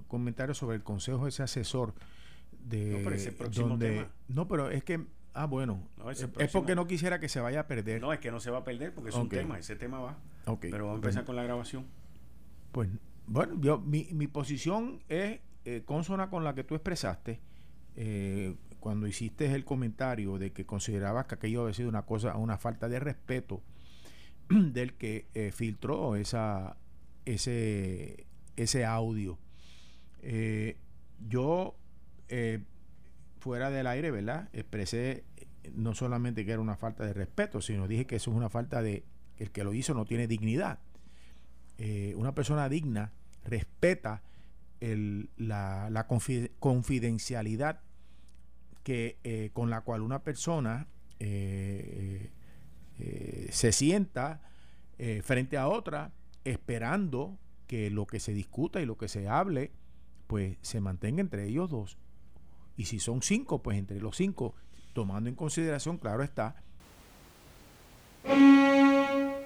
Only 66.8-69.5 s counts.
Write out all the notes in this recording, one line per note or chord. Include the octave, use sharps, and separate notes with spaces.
C#4